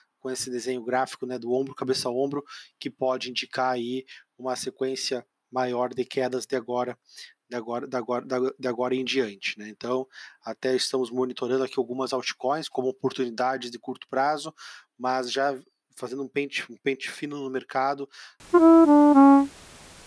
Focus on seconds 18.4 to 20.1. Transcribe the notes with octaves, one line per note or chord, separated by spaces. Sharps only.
F4
E4
D4
C#4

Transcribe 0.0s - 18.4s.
com esse desenho gráfico, né, do ombro cabeça ombro, que pode indicar aí uma sequência maior de quedas de agora de agora, de agora, de agora em diante. Né? Então, até estamos monitorando aqui algumas altcoins como oportunidades de curto prazo, mas já fazendo um pente, um pente fino no mercado,